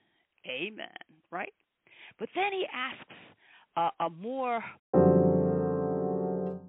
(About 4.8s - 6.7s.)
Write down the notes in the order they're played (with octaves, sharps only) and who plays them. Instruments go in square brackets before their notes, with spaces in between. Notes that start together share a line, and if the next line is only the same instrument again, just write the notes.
[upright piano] F#2 D3 F3 G3 C4 F#4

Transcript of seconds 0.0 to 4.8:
Amen. Right? But then he asks uh, a more